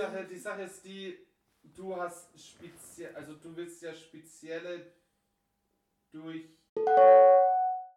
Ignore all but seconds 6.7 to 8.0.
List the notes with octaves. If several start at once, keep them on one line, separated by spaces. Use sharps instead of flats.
A4
F#5
C#5
F#5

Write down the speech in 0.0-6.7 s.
Sache, die Sache ist die, du hast speziell, also du willst ja spezielle durch